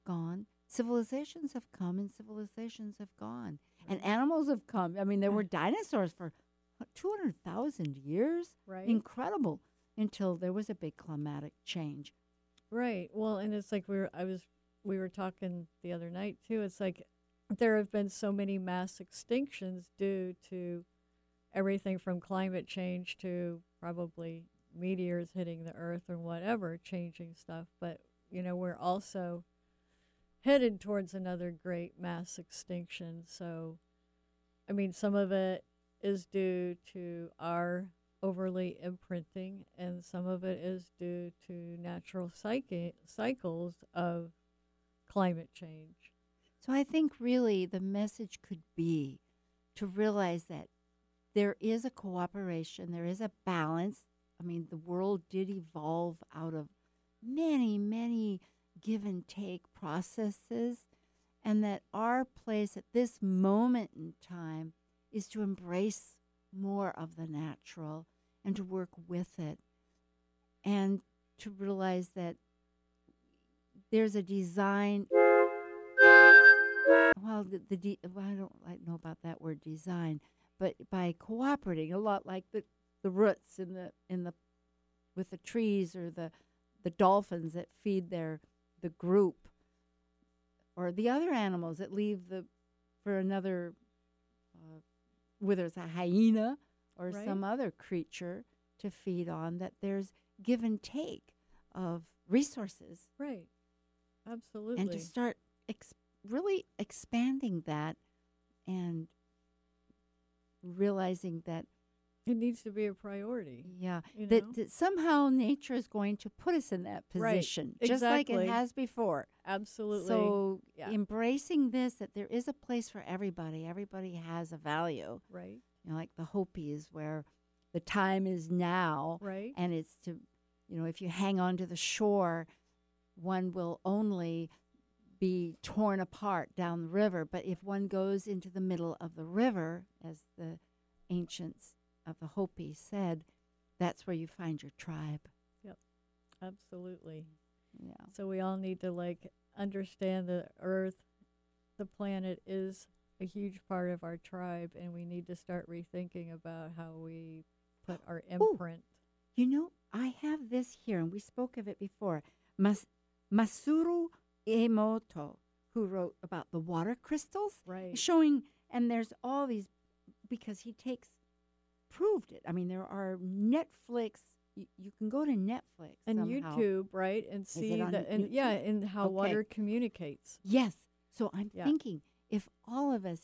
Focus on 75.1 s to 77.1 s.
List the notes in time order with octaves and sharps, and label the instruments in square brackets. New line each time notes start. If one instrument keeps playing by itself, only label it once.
[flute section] F4 G#4 C5
F4 G#4 C5 G6
E4 A#4 C#5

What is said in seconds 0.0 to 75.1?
gone. Civilizations have come and civilizations have gone. And animals have come. I mean, there were dinosaurs for 200,000 years. Right. Incredible. Until there was a big climatic change. Right. Well, and it's like we were I was we were talking the other night too. It's like there have been so many mass extinctions due to everything from climate change to probably meteors hitting the earth or whatever changing stuff, but you know, we're also headed towards another great mass extinction. So I mean, some of it is due to our overly imprinting, and some of it is due to natural psyche, cycles of climate change. So I think really the message could be to realize that there is a cooperation, there is a balance. I mean, the world did evolve out of many, many give and take processes, and that our place at this moment in time is to embrace more of the natural and to work with it and to realize that there's a design.